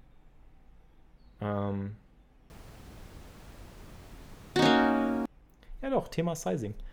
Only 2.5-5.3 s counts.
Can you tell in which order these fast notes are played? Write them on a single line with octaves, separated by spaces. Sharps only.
F#4 D#4 C#4 A#3